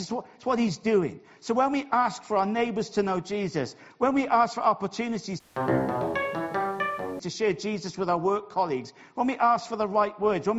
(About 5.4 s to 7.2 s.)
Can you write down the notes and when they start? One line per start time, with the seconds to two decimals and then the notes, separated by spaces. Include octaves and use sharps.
5.56 C3
5.68 C2
5.89 B2
6.01 E2
6.15 C#5
6.35 E3
6.54 G3
6.80 D5
6.99 F#2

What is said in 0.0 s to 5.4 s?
It's what, it's what, he's doing. So when we ask for our neighbors to know Jesus, when we ask for opportunities